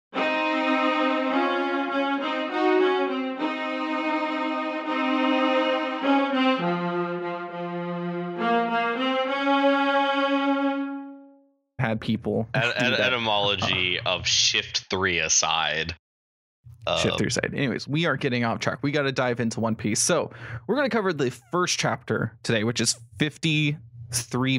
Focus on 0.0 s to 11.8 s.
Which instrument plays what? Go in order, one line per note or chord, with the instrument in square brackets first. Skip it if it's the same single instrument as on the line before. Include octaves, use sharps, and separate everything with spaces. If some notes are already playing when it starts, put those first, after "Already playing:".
[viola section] C4 D#4
C#4 F4
C#4
C4 D#4
D#4 F#4
C#4
C4
C4 D#4
C4 D#4
C#4
C4
F3
F3
F3
A#3
A#3
C4
C#4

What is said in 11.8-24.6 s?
had people Et- et- etymology of shift three aside. Shift through side. Anyways, we are getting off track. We got to dive into One Piece. So we're going to cover the first chapter today, which is 53